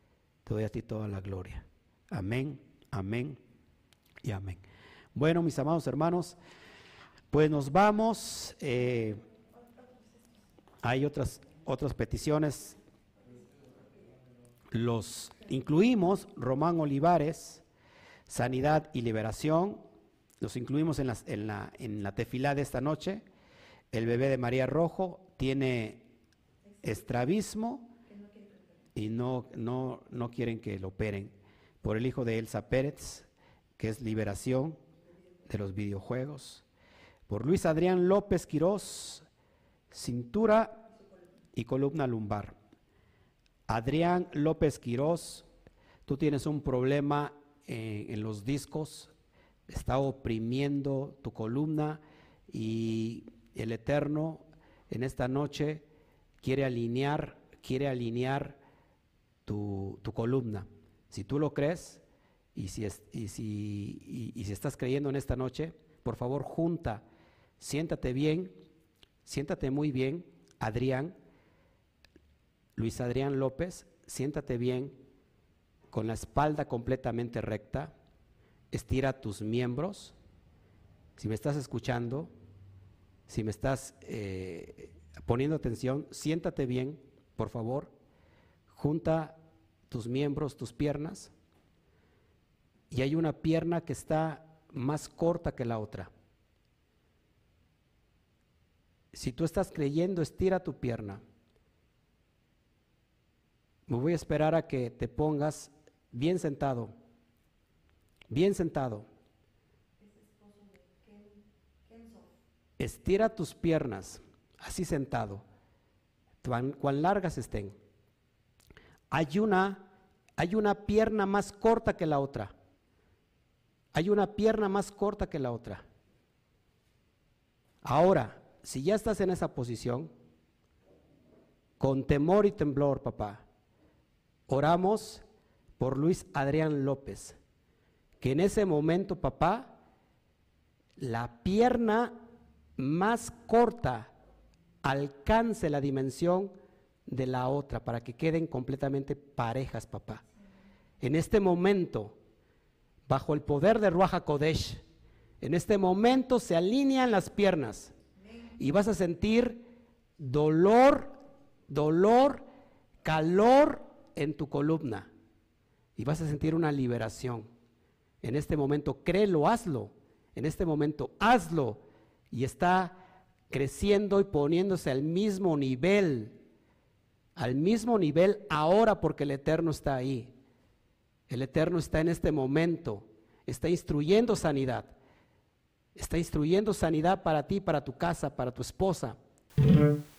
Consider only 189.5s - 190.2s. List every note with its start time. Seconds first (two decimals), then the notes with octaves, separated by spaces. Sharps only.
189.58 D3
189.63 D#3
189.68 F#3
189.74 D3